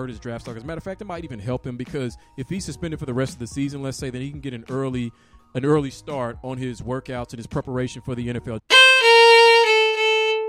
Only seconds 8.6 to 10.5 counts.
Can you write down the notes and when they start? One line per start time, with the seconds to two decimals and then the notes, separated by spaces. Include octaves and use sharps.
8.70 C5
9.02 A#4
9.65 A4
9.96 A4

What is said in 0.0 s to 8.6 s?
hurt his draft stock. As a matter of fact, it might even help him because if he's suspended for the rest of the season, let's say, then he can get an early an early start on his workouts and his preparation for the NFL